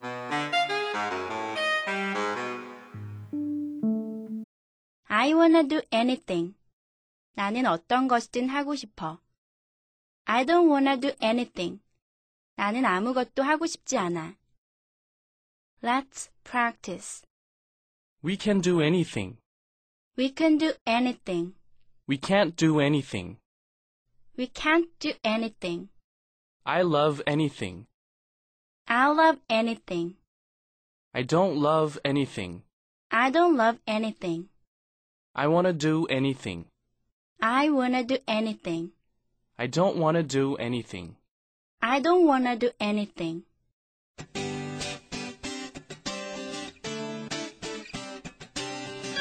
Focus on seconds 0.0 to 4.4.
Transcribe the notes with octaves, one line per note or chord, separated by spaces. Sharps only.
B2
D3
F5
G#4
G#2
F#2
A2
D#5
G3
G#2
B2
G#2
D4
A3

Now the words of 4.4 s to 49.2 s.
I wanna do anything. 나는 어떤 것이든 하고 싶어. I don't wanna do anything. 나는 아무것도 하고 싶지 않아. Let's practice. We can do anything. We can do anything. We can't do anything. We can't do anything. I love anything. I love anything. I don't love anything. I don't love anything. I want to do anything. I wanna do anything. I don't want to do anything. I don't wanna do anything.